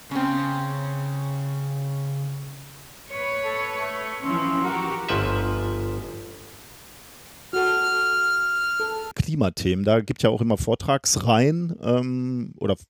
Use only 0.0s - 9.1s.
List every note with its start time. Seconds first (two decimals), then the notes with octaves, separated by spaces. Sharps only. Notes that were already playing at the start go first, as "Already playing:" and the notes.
0.11 C#3 C4 C#4
3.11 B4 C#5
3.44 A4
3.78 A3
4.22 E3 F3 C4 C#4
4.64 F#4 G4 A#4
5.09 G1 G#2 F3 B4 E5
7.53 F#4 A4 F6
8.80 A4